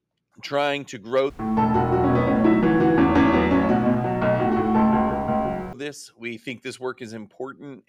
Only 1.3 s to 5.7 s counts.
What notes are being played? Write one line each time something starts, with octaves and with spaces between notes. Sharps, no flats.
A2
E1 A4
E1 F#4
F#3 F#4
C#4
B2
B3
A2 C#4
F#3 E4
E3 F#4
E3 F#4
E2 C#4
E2 C#4
F#3 B3
A1 C#4
B2 F#4
B2
F#3
B1
A2 F#4
F#4
A2
C#2 A4
C#2 F#4
C#2
C#2
F#3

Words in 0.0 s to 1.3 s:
trying to grow